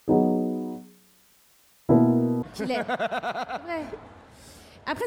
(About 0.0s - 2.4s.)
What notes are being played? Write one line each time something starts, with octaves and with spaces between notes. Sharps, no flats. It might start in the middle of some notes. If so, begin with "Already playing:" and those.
F#3 B3 D#4 G#4
B2 A#3 E4 A#4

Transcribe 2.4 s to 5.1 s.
qu'il est. Ouais. Après,